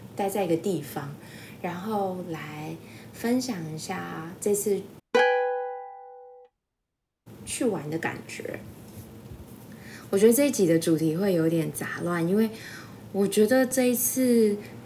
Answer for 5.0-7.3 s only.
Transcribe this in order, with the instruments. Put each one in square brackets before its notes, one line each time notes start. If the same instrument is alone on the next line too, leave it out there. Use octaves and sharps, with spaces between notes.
[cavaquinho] B4 G5 G#5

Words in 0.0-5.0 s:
待在一个地方，然后来分享一下这次